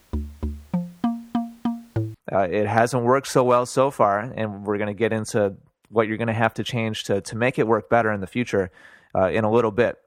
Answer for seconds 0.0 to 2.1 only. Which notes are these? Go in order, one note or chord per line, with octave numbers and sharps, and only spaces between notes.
D2
D2
F3
A#3
A#3
A#3
A2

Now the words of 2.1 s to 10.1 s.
Uh, it hasn't worked so well so far, and we're going to get into what you're going to have to change to to make it work better in the future uh, in a little bit.